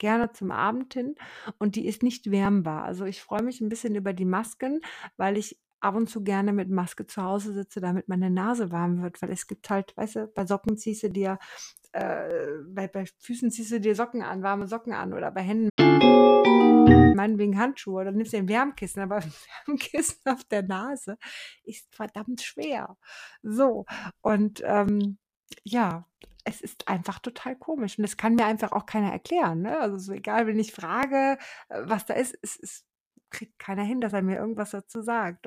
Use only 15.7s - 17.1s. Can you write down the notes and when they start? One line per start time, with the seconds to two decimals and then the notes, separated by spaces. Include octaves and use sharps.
15.79 D3 C#4 D4 E4 F4 A4 G#5
16.01 B3 F#4 G#4 C5 C#5 G#5 D6
16.45 A#3 G4 A#5 B5
16.60 D#4 F#5
16.87 F2 B2 G4 A#6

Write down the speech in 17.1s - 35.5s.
meinetwegen Handschuhe oder nimmst dir ein Wärmkissen, aber ein Wärmkissen auf der Nase ist verdammt schwer. So, und ähm, ja, es ist einfach total komisch und es kann mir einfach auch keiner erklären. Ne? Also so egal, wenn ich frage, äh, was da ist, es, es kriegt keiner hin, dass er mir irgendwas dazu sagt.